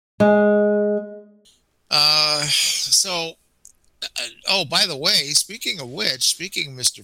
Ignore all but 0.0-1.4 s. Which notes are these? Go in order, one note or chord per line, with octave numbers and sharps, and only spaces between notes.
G#3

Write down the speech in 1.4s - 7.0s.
Uh, so. Uh, oh, by the way, speaking of which, speaking of Mr.